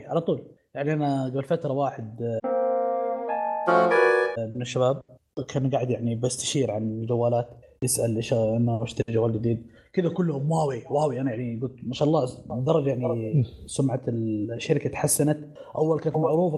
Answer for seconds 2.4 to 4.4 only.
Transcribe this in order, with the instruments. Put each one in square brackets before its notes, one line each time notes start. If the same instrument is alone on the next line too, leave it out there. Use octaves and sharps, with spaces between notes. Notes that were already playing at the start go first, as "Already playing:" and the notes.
[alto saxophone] A#3 [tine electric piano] C4
[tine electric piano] D#5 G#5 A5
[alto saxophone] F3 [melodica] A3 C#4 F#4
[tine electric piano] F#4 B4 B5 [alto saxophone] A#4 [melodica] D5 G#5